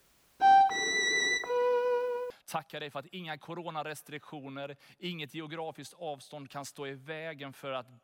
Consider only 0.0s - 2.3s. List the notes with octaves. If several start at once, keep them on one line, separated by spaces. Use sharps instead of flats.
G5
B6
B4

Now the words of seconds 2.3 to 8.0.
Tackar dig för att inga coronarestriktioner, inget geografiskt avstånd kan stå i vägen för att